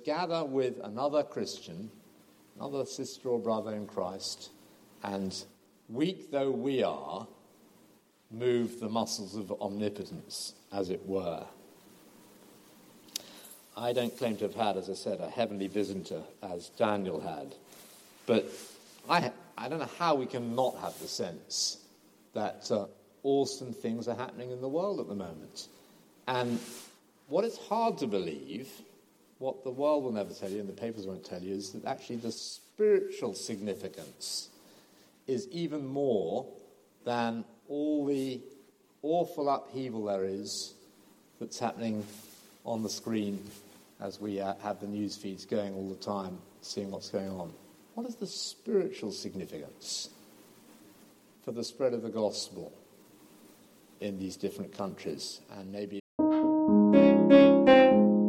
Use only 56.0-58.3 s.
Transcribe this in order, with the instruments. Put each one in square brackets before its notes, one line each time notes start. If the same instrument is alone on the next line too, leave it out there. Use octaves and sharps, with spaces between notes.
[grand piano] D#4
D#4
G#3
[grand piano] F3 [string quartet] C#4
[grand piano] F3
[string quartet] C#4
[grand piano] F3
[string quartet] C4 [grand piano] D#4
[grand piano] G#3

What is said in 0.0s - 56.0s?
gather with another Christian, another sister or brother in Christ, and, weak though we are, move the muscles of omnipotence, as it were. I don't claim to have had, as I said, a heavenly visitor as Daniel had. But I, I don't know how we can not have the sense that uh, awesome things are happening in the world at the moment. And what is hard to believe, what the world will never tell you and the papers won't tell you, is that actually the spiritual significance is even more than all the awful upheaval there is that's happening on the screen as we uh, have the news feeds going all the time, seeing what's going on. What is the spiritual significance for the spread of the gospel in these different countries? And maybe